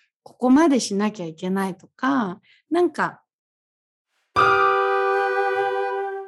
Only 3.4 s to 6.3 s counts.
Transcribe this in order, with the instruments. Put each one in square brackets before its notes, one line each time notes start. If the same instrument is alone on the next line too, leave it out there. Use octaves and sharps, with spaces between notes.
[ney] G4 [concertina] B4 [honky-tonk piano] D6 D#6 F6